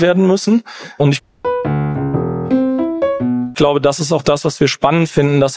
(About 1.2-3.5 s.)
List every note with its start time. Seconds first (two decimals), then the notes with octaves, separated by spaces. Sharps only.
1.45 B4
1.65 D2
1.96 C#2
2.14 E1
2.51 C4
2.78 E4
3.02 C#5
3.20 B2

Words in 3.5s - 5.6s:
glaube, das ist auch das, was wir spannend finden, dass